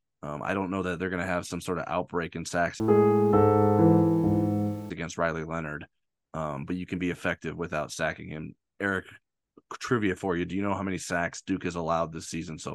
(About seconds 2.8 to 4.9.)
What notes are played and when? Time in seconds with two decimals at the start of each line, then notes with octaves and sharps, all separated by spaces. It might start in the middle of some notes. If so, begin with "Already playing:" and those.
Already playing: A2
2.88 G#3 G#4
3.33 G#2 A4
3.79 E3
4.23 G#2